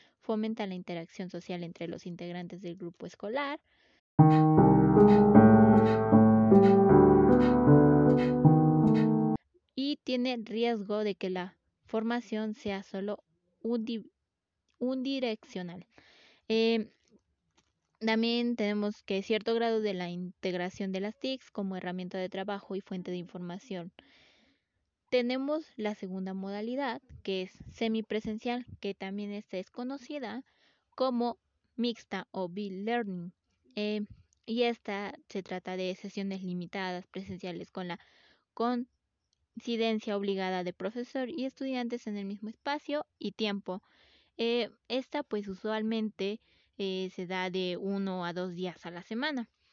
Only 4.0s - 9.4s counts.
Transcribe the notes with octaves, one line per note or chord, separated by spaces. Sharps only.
D#3
C2
G#3
A2
A3
A2
G3
D2
B3
D3
B3
D#3
A3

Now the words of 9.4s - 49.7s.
y tiene riesgo de que la formación sea solo unidireccional. Eh, también tenemos que cierto grado de la integración de las TICs como herramienta de trabajo y fuente de información. Tenemos la segunda modalidad, que es semipresencial, que también es conocida como mixta o bill learning. Eh, y esta se trata de sesiones limitadas presenciales con la coincidencia obligada de profesor y estudiantes en el mismo espacio y tiempo. Eh, esta pues usualmente eh, se da de uno a dos días a la semana.